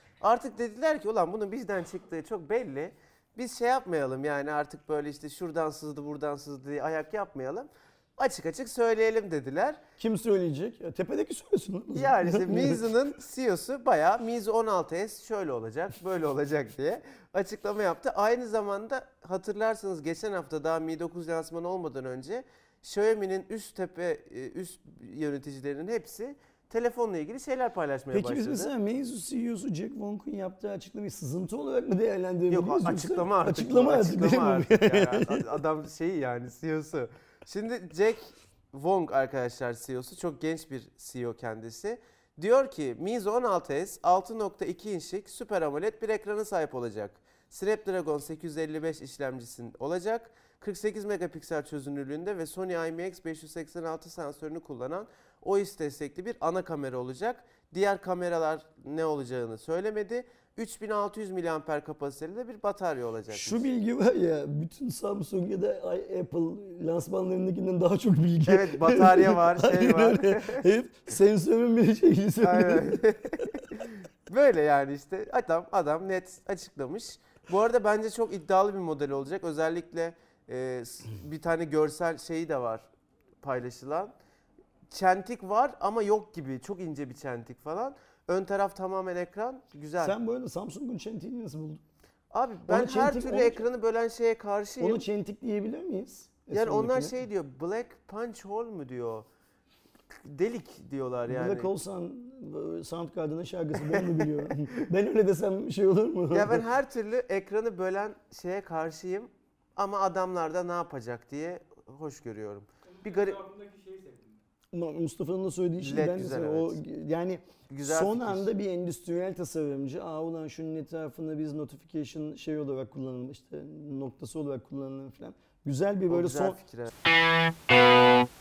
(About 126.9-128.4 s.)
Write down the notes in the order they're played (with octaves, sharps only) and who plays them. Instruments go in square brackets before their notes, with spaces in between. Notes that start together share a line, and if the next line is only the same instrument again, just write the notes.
[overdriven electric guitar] E3
[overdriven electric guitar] B2 [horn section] A#3 B3 B4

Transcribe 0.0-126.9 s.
Artık dediler ki ulan bunun bizden çıktığı çok belli. Biz şey yapmayalım yani artık böyle işte şuradan sızdı buradan sızdı ayak yapmayalım. Açık açık söyleyelim dediler. Kim söyleyecek? Ya, tepedeki söylesin. Yani işte Mizu'nun CEO'su bayağı Mizu 16S şöyle olacak, böyle olacak diye açıklama yaptı. Aynı zamanda hatırlarsanız geçen hafta daha Mi 9 lansmanı olmadan önce Xiaomi'nin üst tepe e, üst yöneticilerinin hepsi telefonla ilgili şeyler paylaşmaya Peki biz başladı. mesela Meizu CEO'su Jack Wonk'un yaptığı açıklamayı sızıntı olarak mı değerlendirebiliriz? Yok açıklama artık. Açıklama artık mi bu? artık yani. Adam şeyi yani CEO'su. Şimdi Jack Wong arkadaşlar CEO'su çok genç bir CEO kendisi. Diyor ki Mizu 16S 6.2 inçlik Super AMOLED bir ekrana sahip olacak. Snapdragon 855 işlemcisin olacak. 48 megapiksel çözünürlüğünde ve Sony IMX586 sensörünü kullanan OIS destekli bir ana kamera olacak. Diğer kameralar ne olacağını söylemedi. 3600 mAh kapasiteli de bir batarya olacak. Şu bilgi var ya bütün Samsung ya da Apple lansmanlarındakinden daha çok bilgi. Evet batarya var, şey var. Hep sensörün bir şeyi Aynen. Böyle yani işte adam adam net açıklamış. Bu arada bence çok iddialı bir model olacak. Özellikle e, bir tane görsel şeyi de var paylaşılan. Çentik var ama yok gibi. Çok ince bir çentik falan. Ön taraf tamamen ekran. Güzel. Sen bu arada Samsung'un çentiğini nasıl buldun? Abi ben Onu her çentik- türlü onu- ekranı bölen şeye karşıyım. Onu çentik diyebilir miyiz? yani onlar S10'dakine? şey diyor. Black punch hole mu diyor. Delik diyorlar yani. Black Hole Sound, Soundgarden'ın şarkısı ben mi biliyorum? ben öyle desem şey olur mu? Ya ben her türlü ekranı bölen şeye karşıyım ama adamlar da ne yapacak diye hoş görüyorum. Bir garip Mustafa'nın da söylediği şey ben de güzel, sana- o yani güzel son fikir. anda bir endüstriyel tasarımcı aa ulan şunun etrafını biz notification şey olarak kullanalım işte noktası olarak kullanalım falan. Güzel bir böyle güzel son fikir, evet.